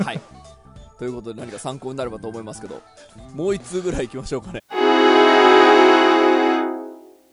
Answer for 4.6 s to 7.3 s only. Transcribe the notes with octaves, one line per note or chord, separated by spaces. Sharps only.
C4 D#4 E4 F#4 G#4 F#5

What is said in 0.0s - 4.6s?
はい。ということで、何か参考になればと思いますけど、もう一通ぐらい行きましょうかね。